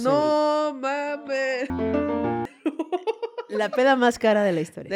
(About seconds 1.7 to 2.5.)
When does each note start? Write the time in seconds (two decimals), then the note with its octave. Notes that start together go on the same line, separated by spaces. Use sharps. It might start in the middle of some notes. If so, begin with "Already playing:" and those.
Already playing: F2
1.79 A3
1.94 D4
2.08 A#3
2.24 A#2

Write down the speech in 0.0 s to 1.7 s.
No mames.